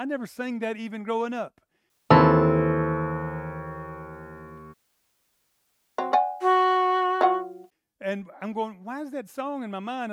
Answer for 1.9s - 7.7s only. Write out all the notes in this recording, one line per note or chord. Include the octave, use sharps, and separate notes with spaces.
D#2 E3 C4 A4
F#3 C4
D5 F#5 G#5
F#4
F#3 F4 F#5